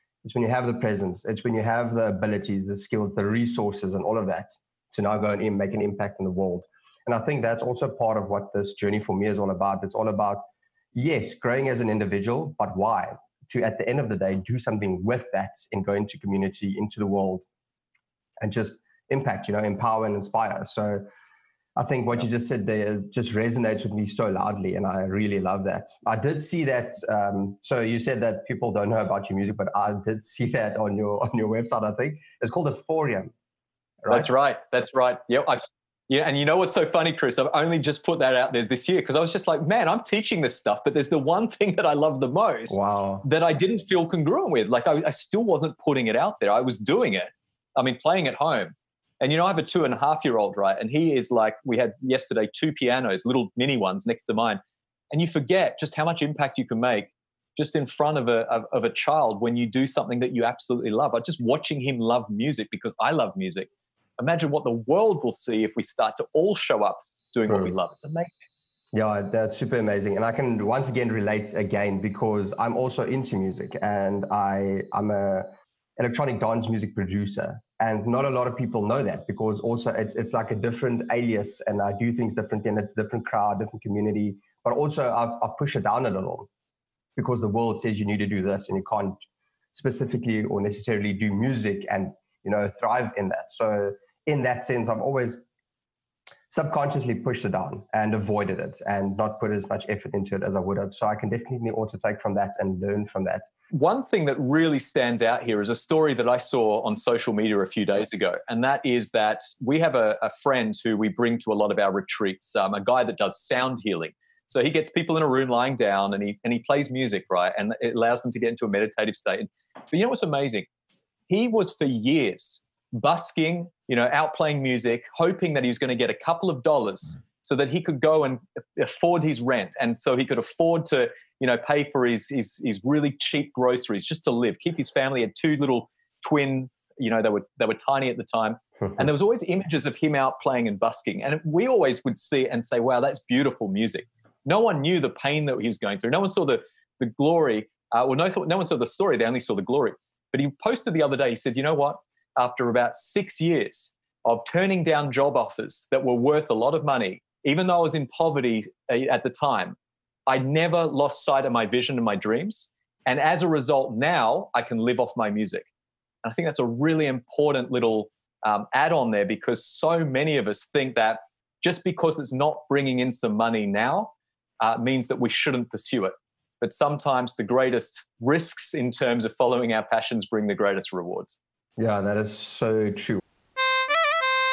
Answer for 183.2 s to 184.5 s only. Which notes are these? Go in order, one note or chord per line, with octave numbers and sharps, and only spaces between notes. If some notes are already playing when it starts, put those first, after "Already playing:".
C5
D5
E5
D5
E5
C5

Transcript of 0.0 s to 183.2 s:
it's when you have the presence, it's when you have the abilities, the skills, the resources, and all of that to now go and make an impact in the world. And I think that's also part of what this journey for me is all about. It's all about, yes, growing as an individual, but why? To at the end of the day do something with that and go into community into the world and just impact you know empower and inspire. So i think what you just said there just resonates with me so loudly and i really love that. I did see that um, so you said that people don't know about your music but i did see that on your on your website i think. It's called the forum right? that's right that's right. Yeah i've yeah, and you know what's so funny, Chris? I've only just put that out there this year because I was just like, man, I'm teaching this stuff, but there's the one thing that I love the most wow. that I didn't feel congruent with. Like I, I still wasn't putting it out there. I was doing it. I mean, playing at home. And you know, I have a two and a half year old, right? And he is like, we had yesterday two pianos, little mini ones next to mine. And you forget just how much impact you can make just in front of a of, of a child when you do something that you absolutely love. I just watching him love music because I love music imagine what the world will see if we start to all show up doing what we hmm. love. It's amazing. Yeah, that's super amazing. And I can once again relate again because I'm also into music and I, I'm a electronic dance music producer. And not a lot of people know that because also it's it's like a different alias and I do things differently and it's a different crowd, different community. But also I, I push it down a little because the world says you need to do this and you can't specifically or necessarily do music and you know thrive in that. So in that sense, I've always subconsciously pushed it down and avoided it and not put as much effort into it as I would have. So I can definitely also take from that and learn from that. One thing that really stands out here is a story that I saw on social media a few days ago. And that is that we have a, a friend who we bring to a lot of our retreats, um, a guy that does sound healing. So he gets people in a room lying down and he, and he plays music, right? And it allows them to get into a meditative state. But you know what's amazing? He was for years busking, you know, out playing music, hoping that he was going to get a couple of dollars so that he could go and afford his rent and so he could afford to, you know, pay for his, his, his really cheap groceries just to live, keep his family. He had two little twins, you know, they were, they were tiny at the time. and there was always images of him out playing and busking. And we always would see and say, wow, that's beautiful music. No one knew the pain that he was going through. No one saw the, the glory. Uh, well, no, no one saw the story. They only saw the glory. But he posted the other day, he said, you know what? After about six years of turning down job offers that were worth a lot of money, even though I was in poverty uh, at the time, I never lost sight of my vision and my dreams. And as a result, now I can live off my music. And I think that's a really important little um, add on there because so many of us think that just because it's not bringing in some money now uh, means that we shouldn't pursue it. But sometimes the greatest risks in terms of following our passions bring the greatest rewards. Yeah, that is so true.